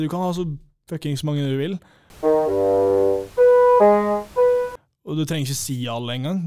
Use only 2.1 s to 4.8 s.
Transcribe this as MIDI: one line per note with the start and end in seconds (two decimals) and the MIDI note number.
2.23 2.46 51
2.48 3.21 43
3.38 3.80 71
3.80 4.19 56
4.37 4.72 71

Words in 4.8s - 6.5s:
Og du trenger ikke si alle engang.